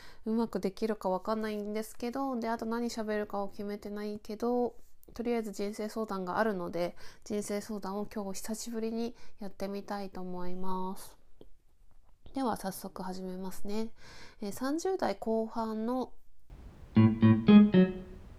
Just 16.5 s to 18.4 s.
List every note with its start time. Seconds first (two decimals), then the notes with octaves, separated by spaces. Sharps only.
16.97 A2
17.22 A2
17.48 G#3
17.74 F#3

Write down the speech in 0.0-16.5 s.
うまくできるかわかんないんですけどで、あと何喋るかを決めてないけどとりあえず人生相談があるので人生相談を今日久しぶりにやってみたいと思います。では早速始めますね。え、30代後半の